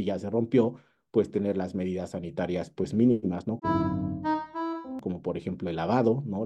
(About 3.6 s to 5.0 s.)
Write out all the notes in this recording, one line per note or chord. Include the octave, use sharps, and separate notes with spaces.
G#1 F#2 D3 E4
D#4
E4
C4